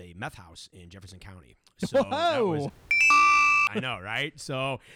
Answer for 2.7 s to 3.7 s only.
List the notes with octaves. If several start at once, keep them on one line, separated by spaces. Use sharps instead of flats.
D7
E7
D6